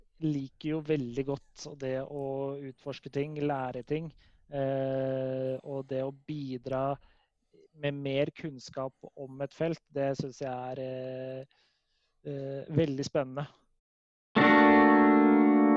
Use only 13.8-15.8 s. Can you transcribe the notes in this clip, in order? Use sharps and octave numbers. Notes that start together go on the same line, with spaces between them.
A3 A#3 D4 F#4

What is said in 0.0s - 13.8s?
liker jo veldig godt det å utforske ting, lære ting. eh, og det å bidra med mer kunnskap om et felt, det syns jeg er eh, eh, veldig spennende.